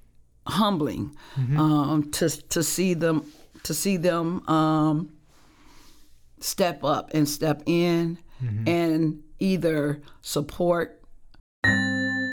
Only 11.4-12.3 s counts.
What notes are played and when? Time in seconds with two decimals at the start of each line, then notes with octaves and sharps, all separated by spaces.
11.64 G#2 G3 C4 A6 A#6